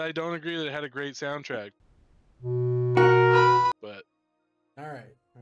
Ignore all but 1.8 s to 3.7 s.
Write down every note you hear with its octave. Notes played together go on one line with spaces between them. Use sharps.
B2
F#4 A#4
B4 B5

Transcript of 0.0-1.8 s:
I don't agree that it had a great soundtrack,